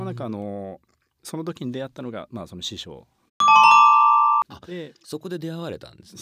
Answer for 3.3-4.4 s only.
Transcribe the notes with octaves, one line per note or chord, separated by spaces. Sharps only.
D6
A5
C6
A#5
D6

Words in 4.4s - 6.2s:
でそこで出会われたんですね。